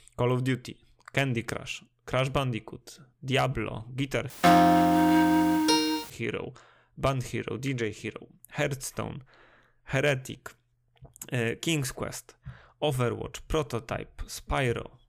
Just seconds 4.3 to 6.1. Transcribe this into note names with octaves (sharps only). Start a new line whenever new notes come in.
F2 D#4
A#4